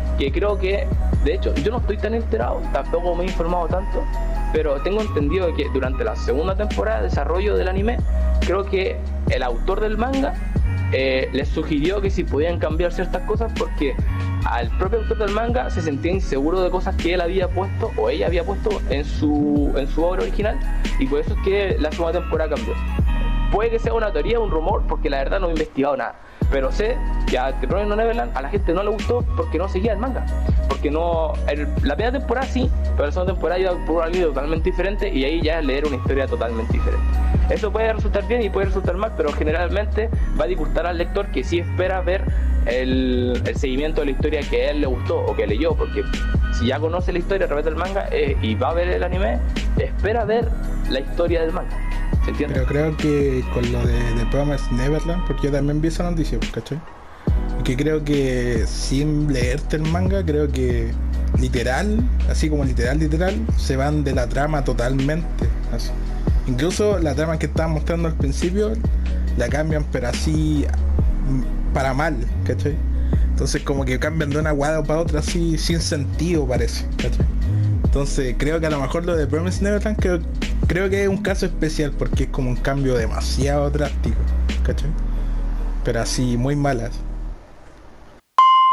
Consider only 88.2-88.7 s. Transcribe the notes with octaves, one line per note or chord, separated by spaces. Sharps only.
C6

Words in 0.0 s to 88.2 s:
que creo que de hecho, yo no estoy tan enterado, tampoco me he informado tanto, pero tengo entendido que durante la segunda temporada de desarrollo del anime, creo que el autor del manga eh, les sugirió que si podían cambiar ciertas cosas porque al propio autor del manga se sentía inseguro de cosas que él había puesto o ella había puesto en su, en su obra original y por eso es que la segunda temporada cambió. Puede que sea una teoría, un rumor, porque la verdad no he investigado nada pero sé que a The Promised Neverland a la gente no le gustó porque no seguía el manga. Porque no. la primera temporada sí, pero la segunda temporada iba por línea totalmente diferente y ahí ya leer una historia totalmente diferente. Eso puede resultar bien y puede resultar mal, pero generalmente va a disgustar al lector que sí espera ver el, seguimiento de la historia que a él le gustó o que leyó, porque si ya conoce la historia a través del manga eh, y va a ver el anime, espera ver la historia del manga. Pero creo que con lo de, de Promise Neverland, porque yo también vi esa noticia, ¿cachai? Que creo que sin leerte el manga, creo que literal, así como literal, literal, se van de la trama totalmente. Incluso la trama que estaban mostrando al principio la cambian, pero así para mal, ¿cachai? Entonces como que cambian de una guada para otra así sin sentido parece, ¿cachai? Entonces creo que a lo mejor lo de Promise Neverland creo, creo que es un caso especial porque es como un cambio demasiado drástico, ¿cachai? Pero así muy malas.